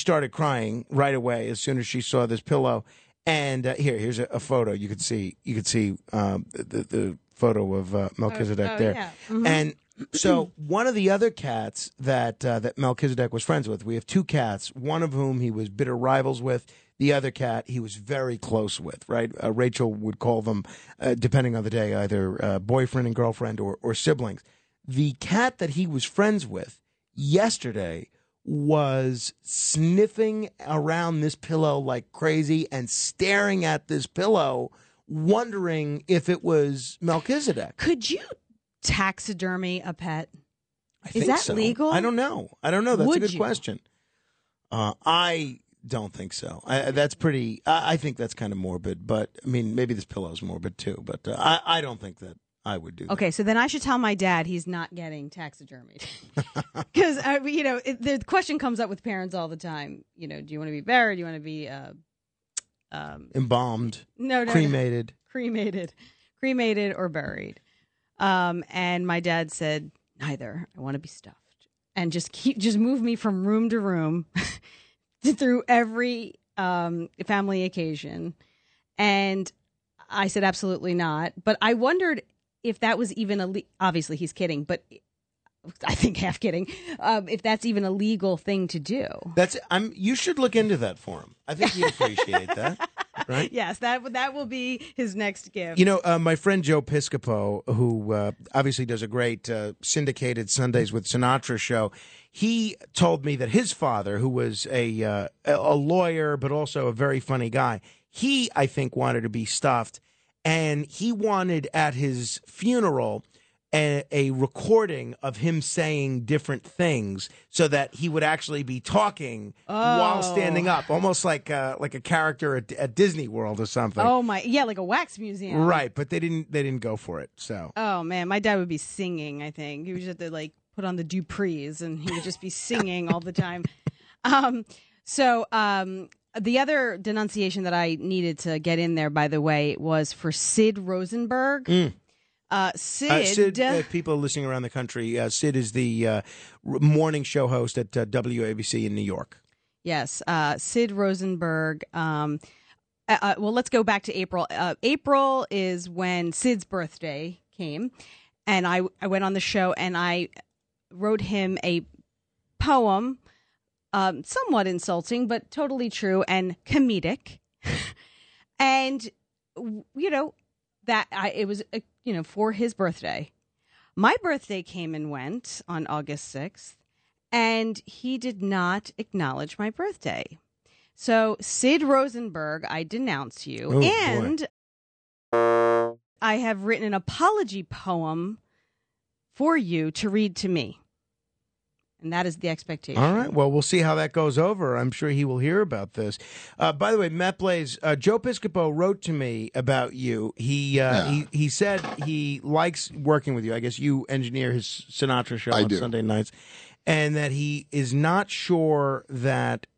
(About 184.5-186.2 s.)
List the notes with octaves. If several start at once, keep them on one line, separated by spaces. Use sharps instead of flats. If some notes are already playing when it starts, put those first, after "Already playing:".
A#2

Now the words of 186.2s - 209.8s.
I have written an apology poem for you to read to me. And that is the expectation. All right. Well, we'll see how that goes over. I'm sure he will hear about this. Uh, by the way, Matt Blaze, uh, Joe Piscopo wrote to me about you. He uh, Yeah. he he said he likes working with you. I guess you engineer his Sinatra show I on do. Sunday nights, and that he is not sure that